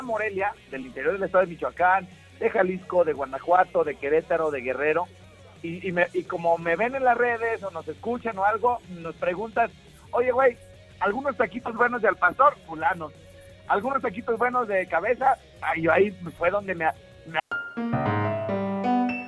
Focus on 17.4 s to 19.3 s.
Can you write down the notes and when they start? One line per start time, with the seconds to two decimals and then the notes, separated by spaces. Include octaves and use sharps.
17.51 F6
17.77 A#3
17.93 C#2
18.06 G#2
18.24 E5
18.49 G3
18.84 B3
19.09 E7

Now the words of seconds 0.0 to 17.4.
a Morelia, del interior del estado de Michoacán, de Jalisco, de Guanajuato, de Querétaro, de Guerrero. Y, y, me- y como me ven en las redes o nos escuchan o algo, nos preguntan, oye, güey, algunos taquitos buenos de al pastor, fulanos. Algunos taquitos buenos de cabeza, yo ahí fue donde me, me